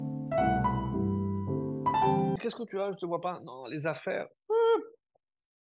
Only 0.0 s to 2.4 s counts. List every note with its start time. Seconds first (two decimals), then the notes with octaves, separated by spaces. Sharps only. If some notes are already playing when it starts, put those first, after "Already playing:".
Already playing: D3 A3 C4
0.31 E5
0.37 C2 B2 A3 E4 F#5
0.64 B5
0.92 G2 E3 A3 E4 G4
1.47 D3 A3 C4 E4 G4
1.86 B5
1.94 A5
2.02 E2 D3 G3 C4 G4 G5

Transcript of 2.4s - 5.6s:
Qu'est-ce que tu as? Je ne te vois pas. Non, les affaires.